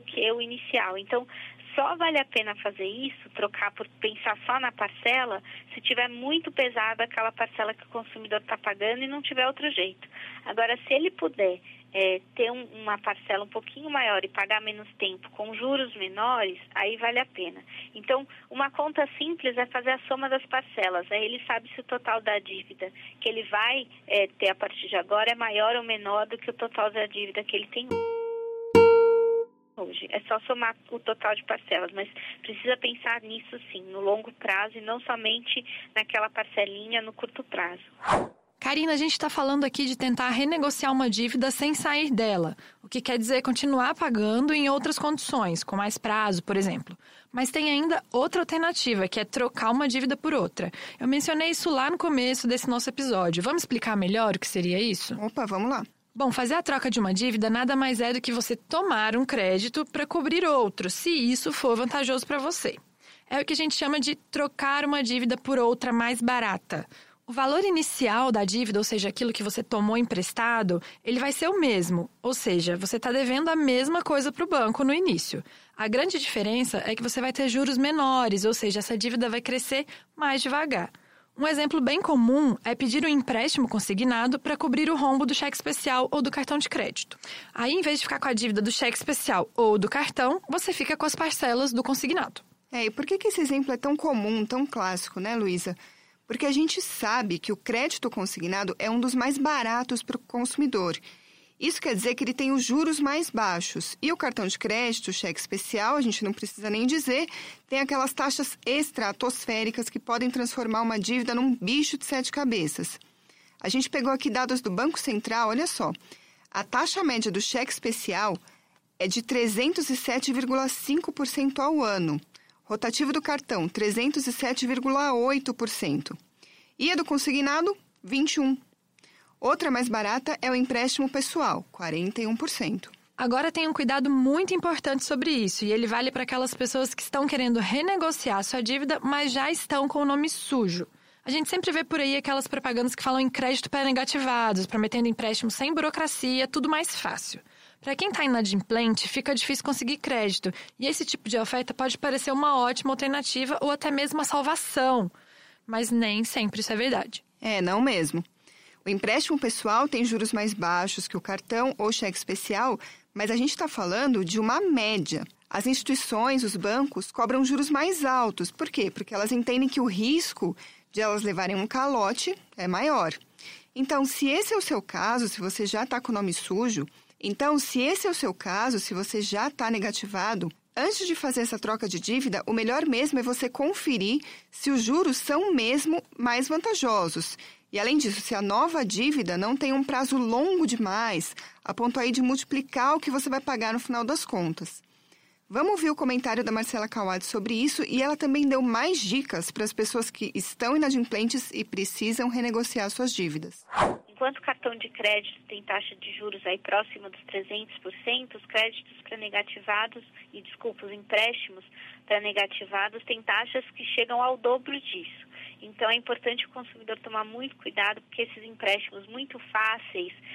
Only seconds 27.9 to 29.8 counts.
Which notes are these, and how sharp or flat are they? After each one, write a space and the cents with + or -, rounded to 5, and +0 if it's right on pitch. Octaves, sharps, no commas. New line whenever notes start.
A#4 -25
A#4 -25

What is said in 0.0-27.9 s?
que o inicial. Então, só vale a pena fazer isso, trocar por pensar só na parcela, se tiver muito pesada aquela parcela que o consumidor está pagando e não tiver outro jeito. Agora, se ele puder é, ter um, uma parcela um pouquinho maior e pagar menos tempo com juros menores, aí vale a pena. Então, uma conta simples é fazer a soma das parcelas. Aí ele sabe se o total da dívida que ele vai é, ter a partir de agora é maior ou menor do que o total da dívida que ele tem